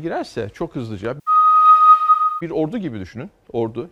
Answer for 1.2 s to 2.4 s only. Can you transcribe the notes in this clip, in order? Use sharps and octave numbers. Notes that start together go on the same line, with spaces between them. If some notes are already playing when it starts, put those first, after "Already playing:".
D#6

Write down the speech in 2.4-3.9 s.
bir ordu gibi düşünün. Ordu.